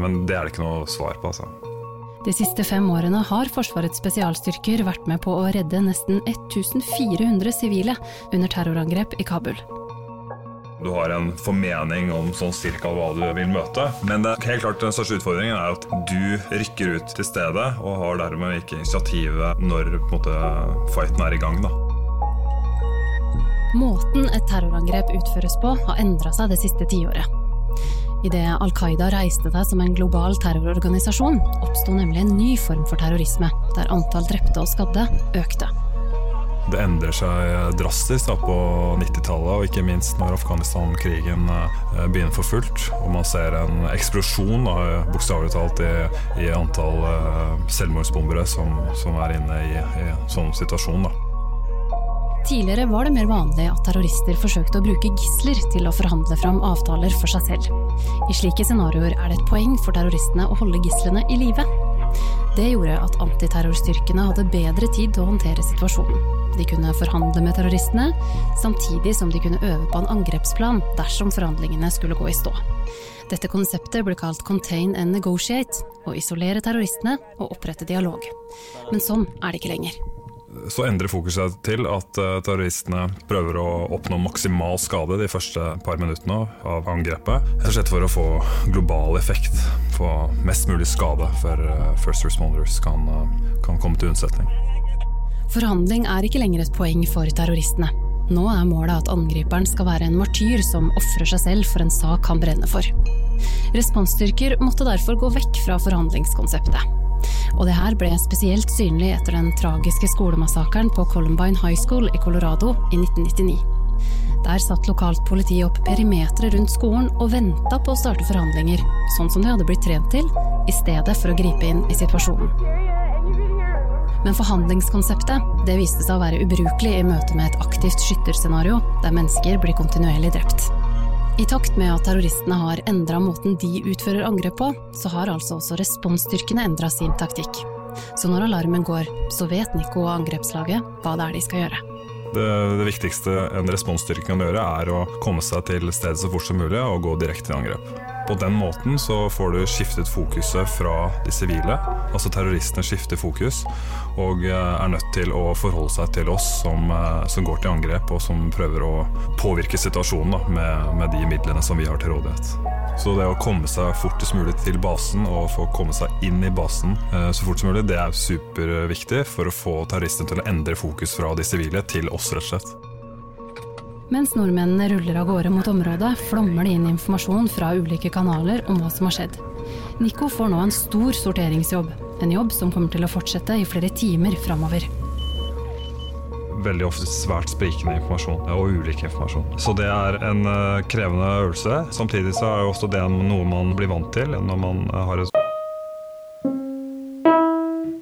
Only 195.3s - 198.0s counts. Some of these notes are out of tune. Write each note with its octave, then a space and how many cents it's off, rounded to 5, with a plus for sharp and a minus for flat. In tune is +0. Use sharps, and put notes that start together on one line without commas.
D#5 +5
C4 +45
E4 -20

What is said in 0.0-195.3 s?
Men det er det ikke noe svar på, altså. De siste fem årene har Forsvarets spesialstyrker vært med på å redde nesten 1400 sivile under terrorangrep i Kabul. Du har en formening om sånn cirka hva du vil møte. Men det, helt klart den største utfordringen er at du rykker ut til stedet og har dermed ikke initiativet når måte, fighten er i gang. Da. Måten et terrorangrep utføres på, har endra seg det siste tiåret. Idet Al Qaida reiste seg som en global terrororganisasjon, oppsto nemlig en ny form for terrorisme, der antall drepte og skadde økte. Det endrer seg drastisk da, på 90-tallet, og ikke minst når Afghanistan-krigen eh, begynner for fullt. Og man ser en eksplosjon, bokstavelig talt, i, i, antall uh, selvmordsbombere som, som, er inne i, i sånn situasjon. da. Tidligere var det mer vanlig at terrorister forsøkte å bruke gisler til å forhandle fram avtaler for seg selv. I slike scenarioer er det et poeng for terroristene å holde gislene i live. Det gjorde at antiterrorstyrkene hadde bedre tid til å håndtere situasjonen. De kunne forhandle med terroristene, samtidig som de kunne øve på en angrepsplan dersom forhandlingene skulle gå i stå. Dette konseptet ble kalt contain and negotiate, å isolere terroristene og opprette dialog. Men sånn er det ikke lenger så endrer fokuset til at eh, terroristene prøver å oppnå maksimal skade de første par minuttene av angrepet. Rett og slett for å få global effekt, få mest mulig skade før eh, first responders kan, eh, kan komme til unnsetning. Forhandling er ikke lenger et poeng for terroristene. Nå er målet at angriperen skal være en martyr som ofrer seg selv for en sak han brenner for. Responsstyrker måtte derfor gå vekk fra forhandlingskonseptet. Og det her ble spesielt synlig etter den tragiske skolemassakren på Columbine High School i Colorado i 1999. Der satt lokalt politi opp perimeteret rundt skolen og venta på å starte forhandlinger, sånn som de hadde blitt trent til, i stedet for å gripe inn i situasjonen. Men forhandlingskonseptet det viste seg å være ubrukelig i møte med et aktivt skytterscenario der mennesker blir kontinuerlig drept. I takt med at terroristene har endra måten de utfører angrep på, så har altså også responsstyrkene endra sin taktikk. Så når alarmen går, så vet Nico og angrepslaget hva det er de skal gjøre. Det, det viktigste en responsstyrke kan gjøre, er å komme seg til stedet så fort som mulig og gå direkte til angrep. På den måten så får du skiftet fokuset fra de sivile, altså terroristene skifter fokus, og eh, er nødt til å forholde seg til oss som, eh, som går til angrep, og som prøver å påvirke situasjonen da, med, med de midlene som vi har til rådighet. Så det å komme seg fortest mulig til basen og få komme seg inn i basen eh, så fort som mulig, det er superviktig for å få terroristene til å endre fokus fra de sivile til oss, rett og slett. Mens nordmennene ruller av gårde mot området, flommer det inn informasjon fra ulike kanaler om hva som har skjedd. Nico får nå en stor sorteringsjobb. En jobb som kommer til å fortsette i flere timer framover veldig ofte svært sprikende informasjon og ulik informasjon. Så det er en eh, krevende øvelse. Samtidig så er jo også det noe man blir vant til når man har et